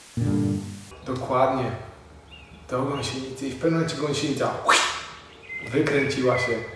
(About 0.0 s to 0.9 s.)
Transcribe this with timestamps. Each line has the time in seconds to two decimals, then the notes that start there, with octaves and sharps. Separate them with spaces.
0.17 A#2
0.21 D3
0.26 G2